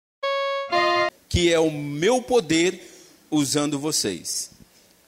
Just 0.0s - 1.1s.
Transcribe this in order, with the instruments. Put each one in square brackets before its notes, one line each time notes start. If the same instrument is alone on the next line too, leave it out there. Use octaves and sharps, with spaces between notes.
[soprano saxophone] C#5
[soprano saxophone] F4 [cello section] D#5 F5